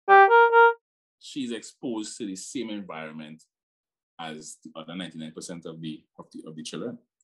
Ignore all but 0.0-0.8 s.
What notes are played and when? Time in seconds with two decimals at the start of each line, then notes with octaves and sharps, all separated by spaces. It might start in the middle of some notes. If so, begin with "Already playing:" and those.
0.09 G4
0.30 A#4
0.52 A#4